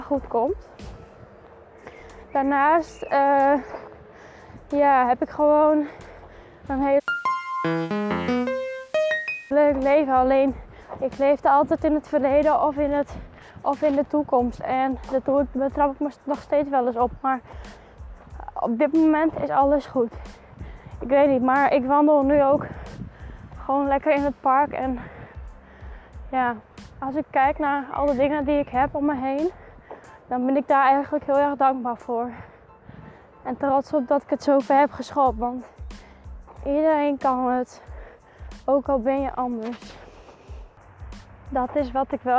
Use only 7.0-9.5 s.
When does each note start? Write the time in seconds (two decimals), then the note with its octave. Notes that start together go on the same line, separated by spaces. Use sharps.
7.08 F6
7.25 C6
7.64 E3
7.91 G#3
8.10 F2
8.28 B3
8.47 C5
8.94 D#5
9.11 A#6
9.28 D#7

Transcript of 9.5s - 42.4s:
leuk leven. Alleen ik leefde altijd in het verleden of in, het, of in de toekomst. En dat betrap ik me nog steeds wel eens op. Maar op dit moment is alles goed. Ik weet niet, maar ik wandel nu ook gewoon lekker in het park. En ja, als ik kijk naar alle dingen die ik heb om me heen, dan ben ik daar eigenlijk heel erg dankbaar voor. En trots op dat ik het zo ver heb geschopt. Want iedereen kan het, ook al ben je anders. Dat is wat ik wel